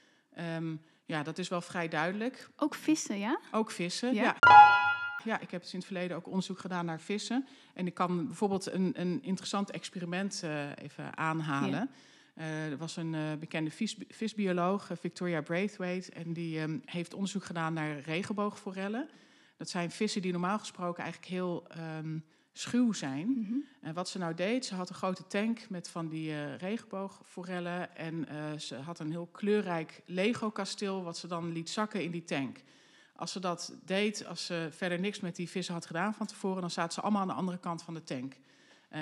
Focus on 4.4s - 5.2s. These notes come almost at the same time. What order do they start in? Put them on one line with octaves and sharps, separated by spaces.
F6 B5 G#5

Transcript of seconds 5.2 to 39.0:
ja. ik heb dus in het verleden ook onderzoek gedaan naar vissen. En ik kan bijvoorbeeld een, een interessant experiment eh, even aanhalen. Eh, er was een eh, bekende vis, visbioloog, Victoria Braithwaite... en die ehm, heeft onderzoek gedaan naar regenboogforellen. Dat zijn vissen die normaal gesproken eigenlijk heel ehm, schuw zijn. En wat ze nou deed, ze had een grote tank met van die eh, regenboogforellen... en eh, ze had een heel kleurrijk Lego-kasteel... wat ze dan liet zakken in die tank. Als ze dat deed, als ze verder niks met die vissen had gedaan van tevoren... dan zaten ze allemaal aan de andere kant van de tank.